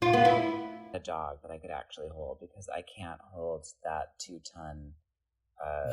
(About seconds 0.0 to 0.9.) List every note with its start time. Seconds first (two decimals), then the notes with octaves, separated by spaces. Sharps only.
0.02 F4
0.13 B3
0.25 E4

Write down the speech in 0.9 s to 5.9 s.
a dog that I could actually hold because I can't hold that two ton uh,